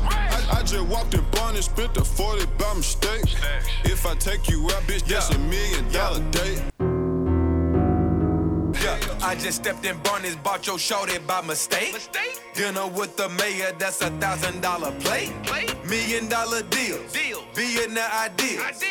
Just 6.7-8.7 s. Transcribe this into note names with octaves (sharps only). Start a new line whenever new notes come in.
E1 C4
E2
G#1
G#2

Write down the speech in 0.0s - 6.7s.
I, I just walked in Bond and spent the 40 by mistake. If I take you out, bitch, that's a million dollar date.